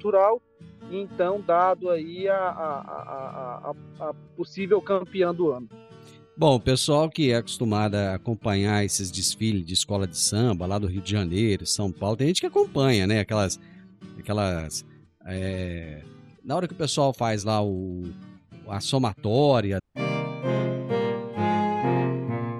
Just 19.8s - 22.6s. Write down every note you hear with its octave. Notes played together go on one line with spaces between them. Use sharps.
C3 D#3 G3 A#3 D5
C3 F3 G#3 C5
A#2 G3 A#3 A#4
G#2 F3 G#3 G#4
C3 F3 A#3
A#2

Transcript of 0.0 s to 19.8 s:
rural, e então dado aí a, a, a, a possível campeã do ano. Bom, o pessoal que é acostumado a acompanhar esses desfiles de escola de samba lá do Rio de Janeiro, São Paulo, tem gente que acompanha, né? Aquelas. aquelas é... Na hora que o pessoal faz lá o, a somatória